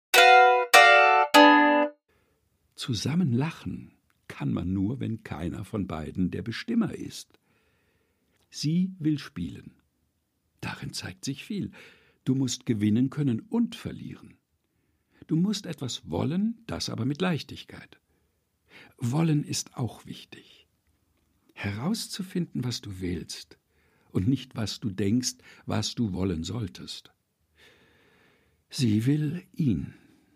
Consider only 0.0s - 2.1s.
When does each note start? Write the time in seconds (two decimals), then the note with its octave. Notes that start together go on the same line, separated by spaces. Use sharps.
0.14 F#4 B4 F5
0.74 F#4 A4 D5 F5
1.34 B3 D4 G#4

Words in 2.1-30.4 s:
Zusammen lachen kann man nur, wenn keiner von beiden der Bestimmer ist. Sie will spielen. Darin zeigt sich viel. Du musst gewinnen können und verlieren. Du musst etwas wollen, das aber mit Leichtigkeit. Wollen ist auch wichtig. Herauszufinden, was du willst und nicht, was du denkst, was du wollen solltest. Sie will ihn,